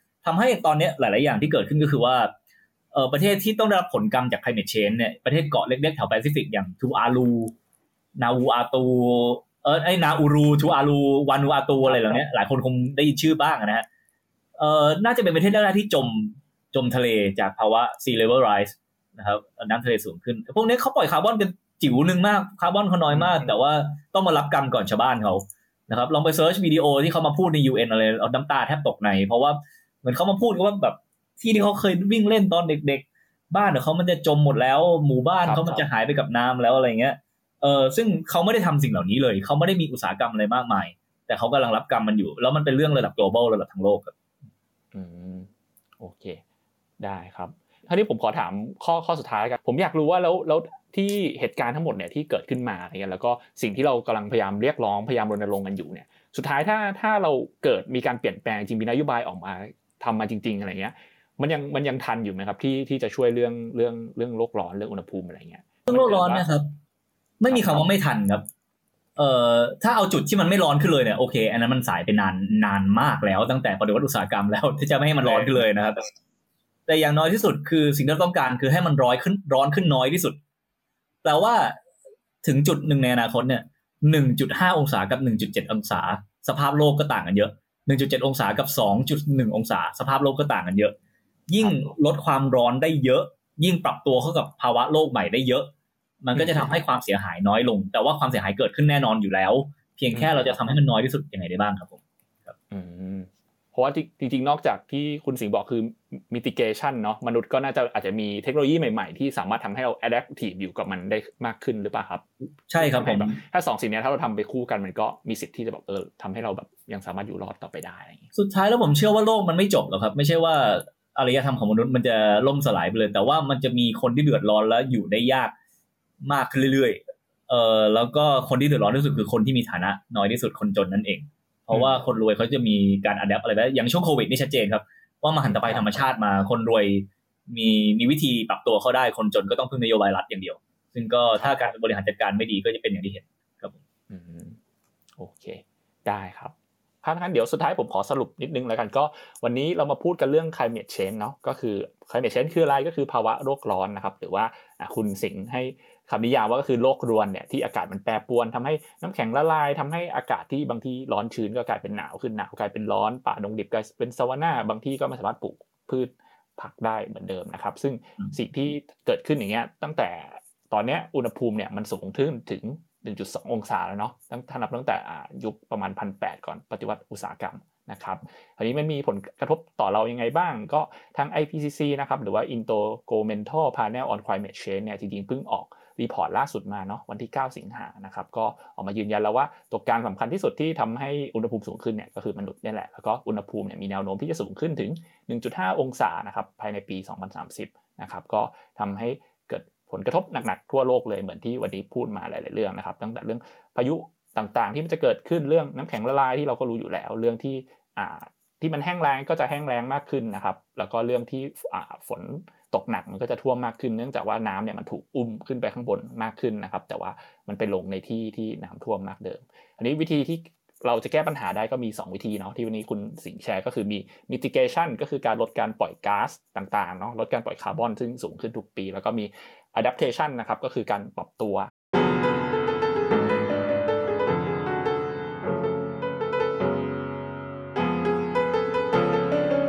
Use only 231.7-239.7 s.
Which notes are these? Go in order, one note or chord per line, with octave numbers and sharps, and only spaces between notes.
F1 F2 D3 F#3 B3 G#4
B4
A4
A4
A4
G#4
A1 G#2 F#3 A3 A4
B4
D4
D4
A4
G#4
B4
F1 F2 D3 A4
G#4
F#4
A4
F#2 C#3 F3 A3
A4
B4
A4
B4
A4
F#2 C#3 G#3 B3
F2 F3 G#3 B3 G#4
G#4
B4
A4
B4
C#2 C#3 F3 B3 A4
A4
D4
C#4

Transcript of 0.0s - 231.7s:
ทำให้ตอนนี้หลาย ๆ อย่างที่เกิดขึ้นก็คือว่า เออประเทศที่ต้องได้รับผลกรรมจาก climate change เนี่ยประเทศเกาะเล็ก ๆ แถวแปซิฟิกอย่างทูอารู นาอูอาตูเออไอนาอูรูทูอารูวานูอาตูอะไรเหล่านี้หลายคนคงได้ยินชื่อบ้างนะฮะเออน่าจะเป็นประเทศแรกที่จมจมทะเล จากภาวะ sea level rise นะครับน้ำทะเลสูงขึ้น พวกนี้เขาปล่อยคาร์บอนกันจิ๋วหนึ่งมากคาร์บอนเขาน้อยมาก แต่ว่าต้องมารับกรรมก่อนชาวบ้านเขา นะครับลองไปเซิร์ชวิดีโอที่เขามาพูดใน UN อะไรเอาน้ำตาแทบตกใน เพราะว่า เหมือนเขามาพูดว่าแบบที่ที่เขาเคยวิ่งเล่นตอนเด็ก ๆ บ้านเขามันจะจมหมดแล้ว หมู่บ้านเขามันจะหายไปกับน้ำแล้วอะไรเงี้ยเออซึ่งเขาไม่ได้ทำสิ่งเหล่านี้เลยเขาไม่ได้มีอุตสาหกรรมอะไรมากมาย แต่เขากำลังรับกรรมมันอยู่ แล้วมันเป็นเรื่องระดับ global ระดับทั้งโลกครับ อืมโอเคได้ครับทีนี้ผมขอถามข้อข้อสุดท้ายกันผมอยากรู้ว่าแล้วแล้วที่เหตุการณ์ทั้งหมดเนี่ยที่เกิดขึ้นมาอะไรเงี้ยแล้วก็สิ่งที่เรากำลังพยายามเรียกร้องพยายามรณรงค์กันอยู่เนี่ยสุดท้ายถ้าถ้าเราเกิดมีการเปลี่ยนแปลงจริงมีนโยบายออกมาทำมาจริง ๆอะไรเงี้ยมันยังมันยังทันอยู่ไหมครับที่ที่จะช่วยเรื่องเรื่องเรื่องโลกร้อนเรื่องอุณหภูมิอะไรเงี้ยเรื่องโลกร้อนนะครับไม่มีคำว่าไม่ทันครับเอ่อถ้าเอาจุดที่มันไม่ร้อนขึ้นเลยเนี่ยโอเค อันนั้นมันสายไปนานนานมากแล้วตั้งแต่ปฏิวัติอุตสาหกรรมแล้วที่จะไม่ให้มันร้อนขึ้นเลยนะครับแต่อย่างน้อยที่สุดคือสิ่งที่เราต้องการคือให้มันร้อนขึ้นร้อนขึ้นน้อยที่สุดแปลว่าถึงจุดหนึ่งในอนาคตเนี่ยหนึ่งจุดห้าองศากับหนึ่งจุดเจ็ดองศาสภาพโลกก็ต่างกันเยอะหนึ่งจุดเจ็ดองศากับสองจุดหนึ่งองศา สภาพโลกก็ต่างกันเยอะยิ่งลดความร้อนได้เยอะยิ่งปรับตัวเข้ากับภาวะโลกใหม่ได้เยอะมันก็จะทำให้ความเสียหายน้อยลง แต่ว่าความเสียหายเกิดขึ้นแน่นอนอยู่แล้วเพียงแค่เราจะทำให้มันน้อยที่สุดยังไงได้บ้างครับผมอืมราะว่าจริง ๆ นอกจากที่คุณสิงห์บอกคือ mitigation เนาะมนุษย์ก็น่าจะอาจจะมีเทคโนโลยีใหม่ ๆ ที่สามารถทำให้เรา adaptive อยู่กับมันได้มากขึ้นหรือเปล่าครับ ใช่ครับผมถ้าสองสิ่งนี้ถ้าเราทำไปคู่กันมันก็มีสิทธิ์ที่จะแบบเออทำให้เราแบบยังสามารถอยู่รอดต่อไปได้สุดท้ายแล้วผมเชื่อว่าโลกมันไม่จบหรอกครับ ไม่ใช่ว่าอารยธรรมของมนุษย์มันจะล่มสลายไปเลย แต่ว่ามันจะมีคนที่เดือดร้อนแล้วอยู่ได้ยากมากขึ้นเรื่อยๆเออแล้วก็คนที่เดือดร้อนที่สุดคือคนที่มีฐานะน้อยที่สุดคนจนนั่นเองเพราะว่าคนรวยเขาจะมีการอัดแอปอะไรแบบอย่างช่วงโควิดนี่ชัดเจนครับว่ามาหันตภัยธรรมชาติมาคนรวยมีมีวิธีปรับตัวเข้าได้คนจนก็ต้องพึ่งนโยบายรัฐอย่างเดียวซึ่งก็ถ้าการบริหารจัดการไม่ดีก็จะเป็นอย่างที่เห็นครับผมอืมโอเคได้ครับถ้างั้นเดี๋ยวสุดท้ายผมขอสรุปนิดนึงแล้วกันก็ วันนี้เรามาพูดกันเรื่อง climate change เนาะก็คือ climate change คืออะไรก็คือภาวะโลกร้อนนะครับ หรือว่า คุณสิงห์ให้คำนิยามว่าก็คือโลกรวนเนี่ยที่อากาศมันแปรปรวนทำให้น้ำแข็งละลายทำให้อากาศที่บางที่ร้อนชื้นก็กลายเป็นหนาวขึ้นหนาวกลายเป็นร้อนป่าดงดิบกลายเป็นสวานาบางที่ก็ไม่สามารถปลูกพืชผักได้เหมือนเดิมนะครับ ซึ่งสิ่งที่เกิดขึ้นอย่างเงี้ยตั้งแต่ตอนนี้อุณหภูมิเนี่ยมันสูงขึ้นถึง 1.2 องศาแล้วเนาะตั้งถ้านับตั้งแต่ ยุคประมาณ 1,800 ก่อนปฏิวัติอุตสาหกรรม นะครับอันนี้มันมีผลกระทบต่อเรายังไงบ้าง ก็ ทาง IPCC นะครับหรือว่า Intergovernmental Panel on Climate Change เนี่ยจริงๆเพิ่งออก report ล่าสุดมาเนาะวันที่ 9 สิงหานะครับก็ ออกมายืนยันแล้วว่าตัวการสำคัญที่สุดที่ทำให้อุณหภูมิสูงขึ้นเนี่ยก็คือมนุษย์นี่แหละแล้วก็อุณหภูมิเนี่ยมีแนวโน้มที่จะสูงขึ้นถึง 1.5 องศานะครับภายในปี 2030 นะครับก็ ทำให้เกิดผลกระทบหนักๆทั่วโลกเลยเหมือนที่วันนี้พูดมาหลาย ๆเรื่องนะครับตั้งแต่เรื่องพายุต่างๆ ที่มันจะเกิดขึ้นเรื่องน้ำแข็งละลายที่เราก็รู้อยู่แล้วเรื่องที่อ่าที่มันแห้งแล้งก็จะแห้งแล้งมากขึ้นนะครับ แล้วก็เรื่องที่ฝนตกหนักมันก็จะท่วมมากขึ้นเนื่องจากว่าน้ำเนี่ยมันถูกอุ้มขึ้นไปข้างบนมากขึ้นนะครับ แต่ว่ามันไปลงในที่ที่น้ำท่วมมากเดิมอันนี้วิธีที่ เราจะแก้ปัญหาได้ก็มี 2 วิธีเนาะที่วันนี้คุณสิงแชร์ก็คือมี mitigation ก็คือการลดการปล่อยก๊าซต่างๆเนาะลดการปล่อยคาร์บอนซึ่งสูงขึ้นทุกปี แล้วก็มี adaptation นะครับก็คือการปรับตัว